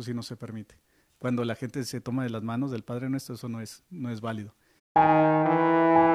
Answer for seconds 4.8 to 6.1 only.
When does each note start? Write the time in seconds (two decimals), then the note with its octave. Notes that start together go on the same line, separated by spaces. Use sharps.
4.96 D#3 G#5
5.45 E3
5.96 G#5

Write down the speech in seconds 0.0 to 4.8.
sí no se permite. Cuando la gente se toma de las manos del Padre Nuestro, eso no es, no es válido.